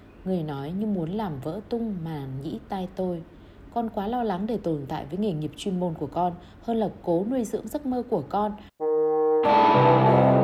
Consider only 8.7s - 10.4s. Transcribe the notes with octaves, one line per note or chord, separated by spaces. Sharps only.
D#3
G#2 D4 E4 A5
C2 E3
F2 E5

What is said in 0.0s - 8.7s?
người nói như muốn làm vỡ tung màn nhĩ tai tôi con quá lo lắng để tồn tại với nghề nghiệp chuyên môn của con, hơn là cố nuôi dưỡng giấc mơ của con.